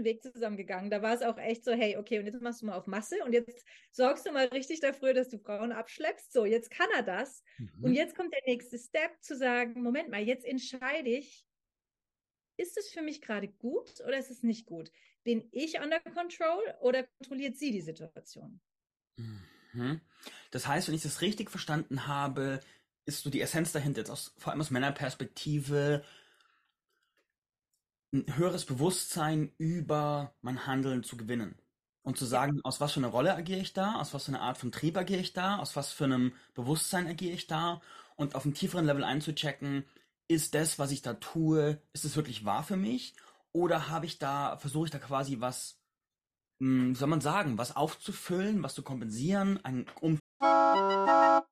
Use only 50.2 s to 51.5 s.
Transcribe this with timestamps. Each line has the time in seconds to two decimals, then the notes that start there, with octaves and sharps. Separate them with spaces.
50.42 C#4 E4 C#6
50.73 G3 B5
50.89 B5
51.06 C#4 E4 A#5
51.22 A#5